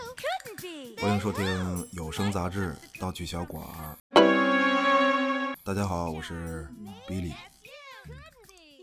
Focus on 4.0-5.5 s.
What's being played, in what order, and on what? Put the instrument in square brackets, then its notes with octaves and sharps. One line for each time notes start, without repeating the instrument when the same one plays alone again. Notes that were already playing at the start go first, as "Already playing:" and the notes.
[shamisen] G3 E4 B4 [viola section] C4 C#4 C#5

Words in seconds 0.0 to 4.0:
Couldn't be. 欢迎收听有声杂志《道具小馆儿》。